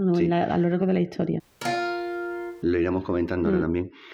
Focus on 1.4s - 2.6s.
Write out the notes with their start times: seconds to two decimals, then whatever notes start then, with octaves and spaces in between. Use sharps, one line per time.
1.61 F4 A#4